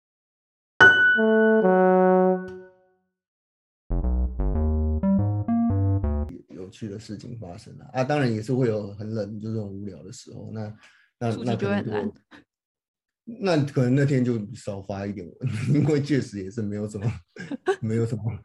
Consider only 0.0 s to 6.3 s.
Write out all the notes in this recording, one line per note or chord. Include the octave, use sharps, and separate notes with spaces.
F#6
A3
F#3
F1
B1
G1
D#2
G3
G#2
A#3
G2
D2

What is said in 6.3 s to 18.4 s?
有趣的事情发生了啊，当然也是会有很冷，就是很无聊的时候。那那那可能就那可能那天就少发一点文，因为确实也是没有什么没有什么